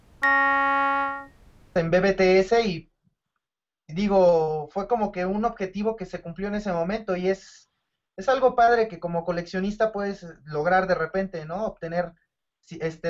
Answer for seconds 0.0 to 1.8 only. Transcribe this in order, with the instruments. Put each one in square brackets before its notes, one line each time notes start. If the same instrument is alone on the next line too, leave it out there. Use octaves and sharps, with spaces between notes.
[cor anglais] C#4 [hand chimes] A#6